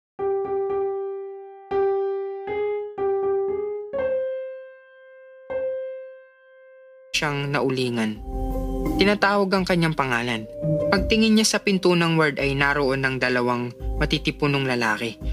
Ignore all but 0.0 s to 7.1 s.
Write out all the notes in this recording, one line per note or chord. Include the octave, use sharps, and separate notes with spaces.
G4
G4
G4
G4
G#4
G4
G4
G#4
C#5
C5
C5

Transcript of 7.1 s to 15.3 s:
siyang naulingan. Tinatawag ang kanyang pangalan. Pagtingin niya sa pinto ng ward ay naroon ng dalawang matitipunong lalaki.